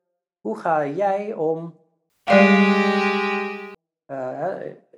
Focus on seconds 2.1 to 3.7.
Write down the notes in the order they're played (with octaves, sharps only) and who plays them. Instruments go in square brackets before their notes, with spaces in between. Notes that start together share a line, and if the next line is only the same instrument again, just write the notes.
[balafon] G3 D5 F5 [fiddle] G#3 G4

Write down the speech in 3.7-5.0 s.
Uh,